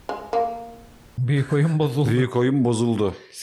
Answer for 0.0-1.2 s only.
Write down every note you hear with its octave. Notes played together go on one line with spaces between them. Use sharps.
G#3
A#3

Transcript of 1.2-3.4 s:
büyük oyun bozuldu. Büyük oyun bozuldu.